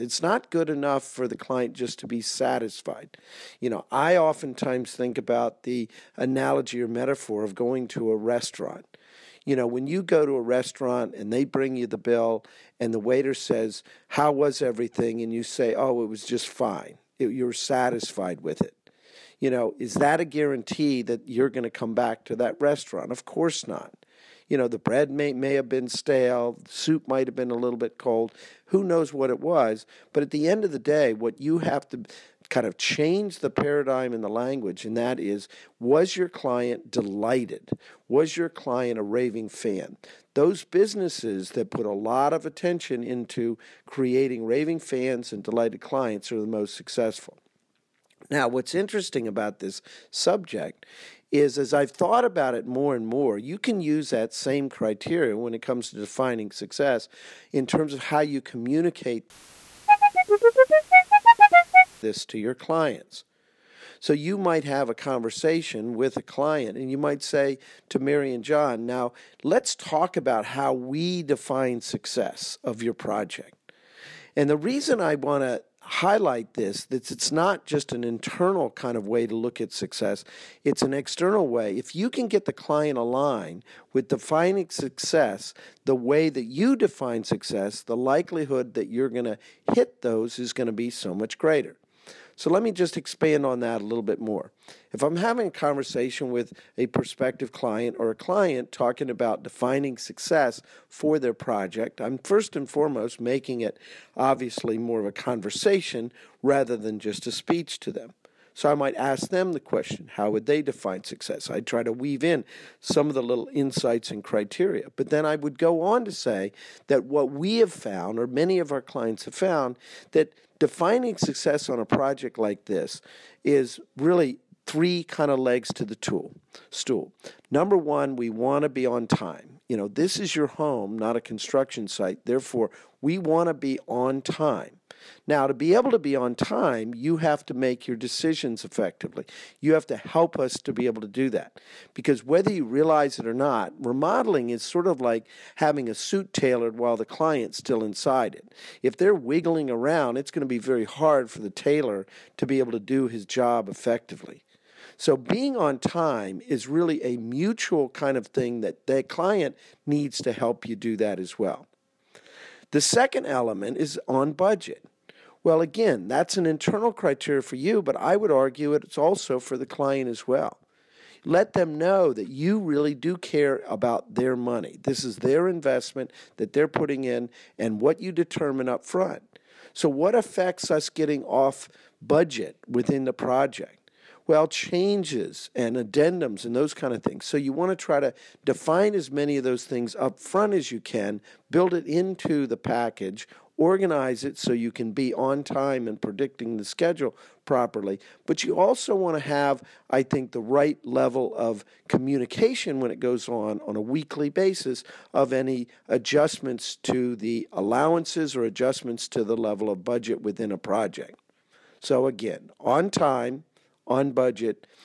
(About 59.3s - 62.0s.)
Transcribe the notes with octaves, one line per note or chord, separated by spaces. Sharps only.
G#5
G#5
F#5
G#4
A#4
C5
D#5
F#5
G#5
A#5
G#5
F5
F#5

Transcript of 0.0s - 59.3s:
It's not good enough for the client just to be satisfied. You know, I oftentimes think about the analogy or metaphor of going to a restaurant. You know, when you go to a restaurant and they bring you the bill and the waiter says, How was everything? And you say, Oh, it was just fine. You're satisfied with it. You know, is that a guarantee that you're going to come back to that restaurant? Of course not. You know, the bread may, may have been stale, the soup might have been a little bit cold. Who knows what it was? But at the end of the day, what you have to kind of change the paradigm in the language, and that is was your client delighted? Was your client a raving fan? Those businesses that put a lot of attention into creating raving fans and delighted clients are the most successful. Now, what's interesting about this subject is as I've thought about it more and more, you can use that same criteria when it comes to defining success in terms of how you communicate